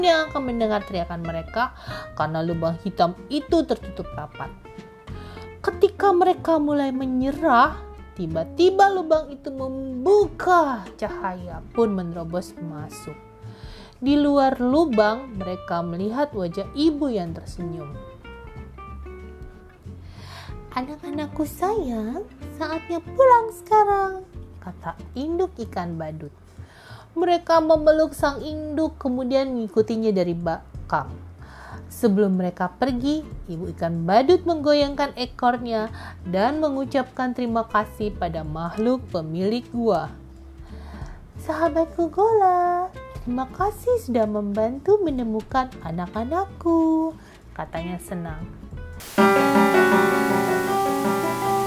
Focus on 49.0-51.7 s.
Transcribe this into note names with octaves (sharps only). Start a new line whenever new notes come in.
G3
C#4
G3
F#4
G3
C#4
G3
F#4
G4
C#4
G3
E4
G4